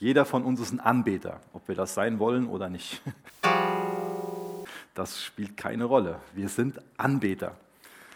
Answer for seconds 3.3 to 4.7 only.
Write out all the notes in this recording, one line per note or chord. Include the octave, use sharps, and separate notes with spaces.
F3 G3 F#4 G#4 D5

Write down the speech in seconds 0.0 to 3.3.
Jeder von uns ist ein Anbeter. Ob wir das sein wollen oder nicht,